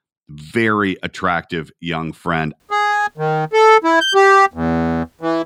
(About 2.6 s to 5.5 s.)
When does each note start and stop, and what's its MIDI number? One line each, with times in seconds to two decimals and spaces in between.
2.71 3.06 68
3.18 3.45 51
3.53 3.77 69
3.84 3.99 64
4.01 4.13 91
4.14 4.45 67
4.54 5.03 40
5.21 5.42 52